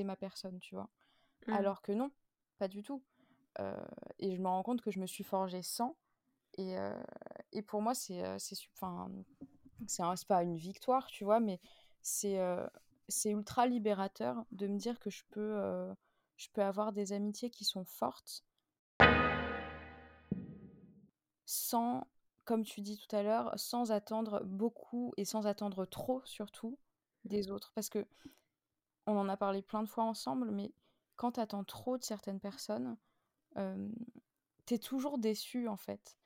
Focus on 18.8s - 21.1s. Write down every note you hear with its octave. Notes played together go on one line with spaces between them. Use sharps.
D#2 G#3 B3 D#4 B4